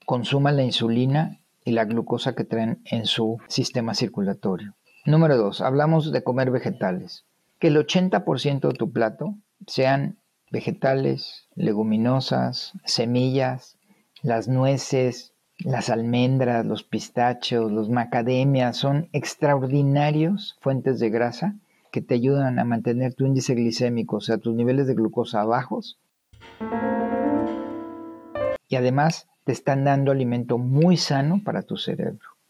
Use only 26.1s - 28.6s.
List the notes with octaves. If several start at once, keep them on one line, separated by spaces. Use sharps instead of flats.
A3
A#3
C4
A#3
C4
D4
E4
D5
C5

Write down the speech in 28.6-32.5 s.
y además te están dando alimento muy sano para tu cerebro.